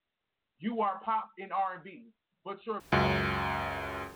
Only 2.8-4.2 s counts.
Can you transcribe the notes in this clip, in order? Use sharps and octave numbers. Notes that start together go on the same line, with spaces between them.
C#2 F#2